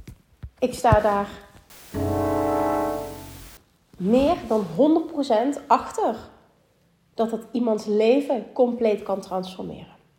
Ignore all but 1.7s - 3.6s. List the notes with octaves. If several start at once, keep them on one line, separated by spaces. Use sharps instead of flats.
F#1 G#2 B2 D3 A3